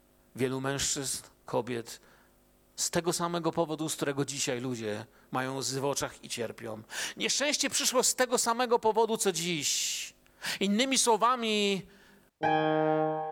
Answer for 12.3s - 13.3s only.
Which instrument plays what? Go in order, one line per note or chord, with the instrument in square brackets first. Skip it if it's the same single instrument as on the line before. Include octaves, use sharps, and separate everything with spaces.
[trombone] D#3 [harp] G5 G#5